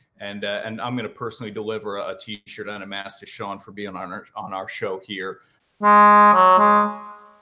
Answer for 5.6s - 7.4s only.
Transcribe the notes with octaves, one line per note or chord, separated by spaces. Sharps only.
G#3
F#3
G#3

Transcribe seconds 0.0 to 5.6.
And uh, and I'm going to personally deliver a T-shirt and a mask to Sean for being on our on our show here